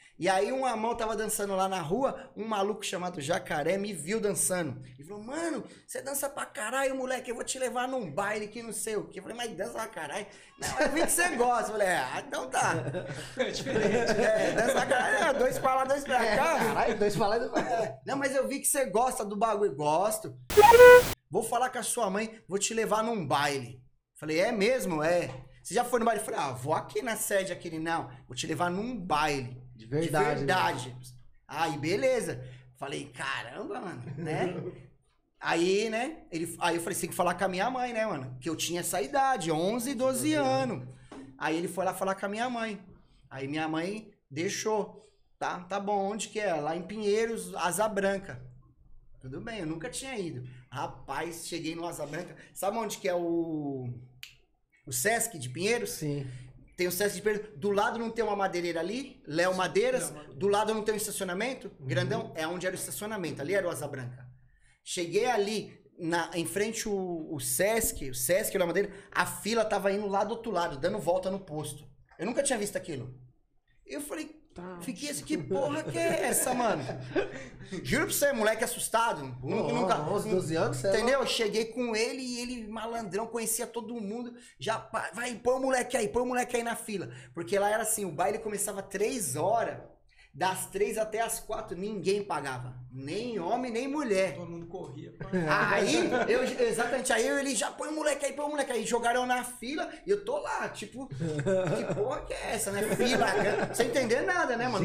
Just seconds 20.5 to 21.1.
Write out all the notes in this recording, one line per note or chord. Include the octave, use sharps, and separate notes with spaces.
G#4
G#5
A#5
A#4
B4